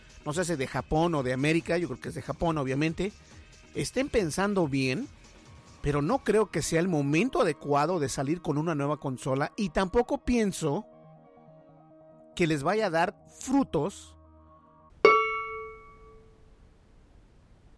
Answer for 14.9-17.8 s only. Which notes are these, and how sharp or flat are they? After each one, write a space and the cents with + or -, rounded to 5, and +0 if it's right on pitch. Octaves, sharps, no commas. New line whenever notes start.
A4 +0 C#6 +45